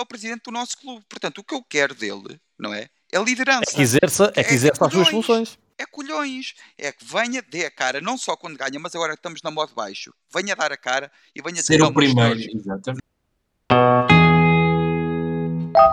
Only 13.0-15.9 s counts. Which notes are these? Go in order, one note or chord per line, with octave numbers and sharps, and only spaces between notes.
B2 F#4 B4
E2 E3 G#4
E5 G5 D#6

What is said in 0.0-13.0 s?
é o presidente do nosso clube. Portanto, o que eu quero dele, não é? É liderança. É que exerça, é que exerça é as suas funções. É colhões. É que venha, dê a cara, não só quando ganha, mas agora estamos na modo baixo. Venha dar a cara e venha Ser dizer o primeiro. Exatamente.